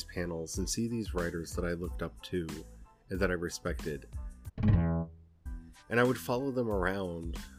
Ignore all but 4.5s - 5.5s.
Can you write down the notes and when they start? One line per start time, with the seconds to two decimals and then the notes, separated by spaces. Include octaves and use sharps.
4.58 A2
4.63 G#2
4.68 D3
4.73 E2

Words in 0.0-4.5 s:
panels and see these writers that I looked up to and that I respected.